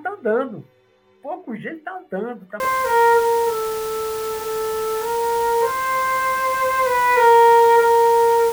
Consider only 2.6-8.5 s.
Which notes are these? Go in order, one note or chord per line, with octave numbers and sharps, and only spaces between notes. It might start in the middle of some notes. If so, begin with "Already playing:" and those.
Already playing: C5
A#4
A#4
A4
A4
A#4
C5
B4
A#4
A#4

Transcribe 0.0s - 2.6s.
está andando. Poucos dias ele está andando, está